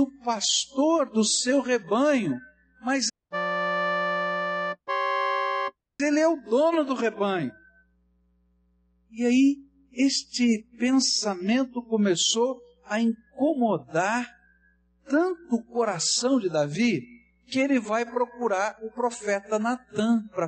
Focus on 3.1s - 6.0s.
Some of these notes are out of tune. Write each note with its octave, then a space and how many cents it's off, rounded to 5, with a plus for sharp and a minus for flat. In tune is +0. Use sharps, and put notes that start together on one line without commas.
F3 +35 D5 +0
G4 +0 C#5 +0 C6 +0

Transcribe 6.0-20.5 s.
ele é o dono do rebanho. E aí, este pensamento começou a incomodar tanto o coração de Davi que ele vai procurar o profeta Natan para